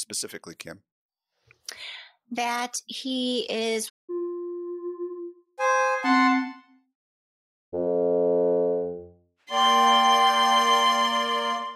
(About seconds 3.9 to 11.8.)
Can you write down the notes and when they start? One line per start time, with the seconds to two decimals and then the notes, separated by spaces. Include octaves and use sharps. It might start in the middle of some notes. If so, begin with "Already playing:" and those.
4.09 F4
5.59 C5 G#5 D#6
6.04 C4 F#5 A5 C6
7.73 F2
9.51 A#3 D5 G5 C6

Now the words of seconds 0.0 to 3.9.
specifically, Kim? that he is